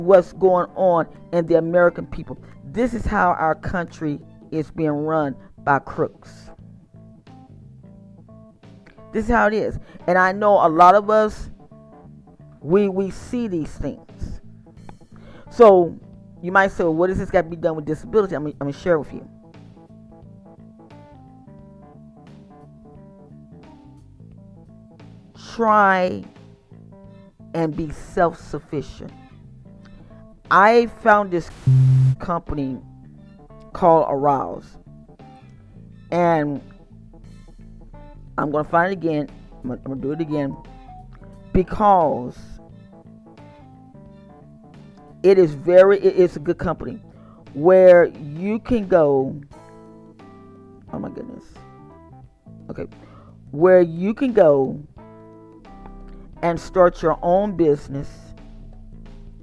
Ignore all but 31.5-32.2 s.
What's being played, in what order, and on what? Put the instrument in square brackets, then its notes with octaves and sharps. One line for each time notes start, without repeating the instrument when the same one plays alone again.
[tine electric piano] C3